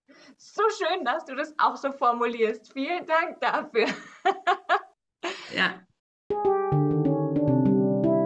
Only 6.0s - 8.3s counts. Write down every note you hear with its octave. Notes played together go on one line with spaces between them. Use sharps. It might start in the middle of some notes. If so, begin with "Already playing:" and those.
G#4
G4
D3
D#3
C#4
D4
C3
G3
E4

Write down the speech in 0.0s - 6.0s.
So schön, dass du das auch so formulierst. Vielen Dank dafür. ja.